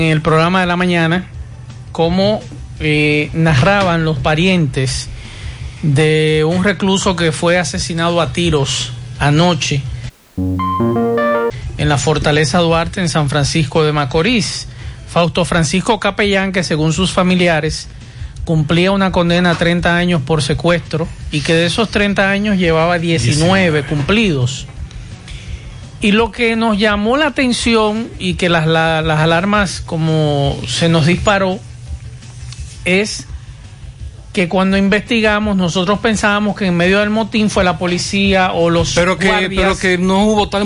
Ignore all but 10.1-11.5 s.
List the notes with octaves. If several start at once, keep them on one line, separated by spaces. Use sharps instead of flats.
F#2
C6
A#2
A#3
D5
A#4